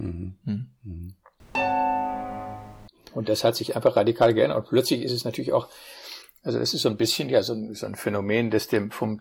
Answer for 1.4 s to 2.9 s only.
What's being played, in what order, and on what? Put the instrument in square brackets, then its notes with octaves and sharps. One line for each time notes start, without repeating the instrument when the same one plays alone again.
[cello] G#2 [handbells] C4 C#5 F#5 [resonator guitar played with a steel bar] A5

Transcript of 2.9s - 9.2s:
Und das hat sich einfach radikal geändert. Und plötzlich ist es natürlich auch, also es ist so ein bisschen ja so ein, so ein Phänomen, dass dem vom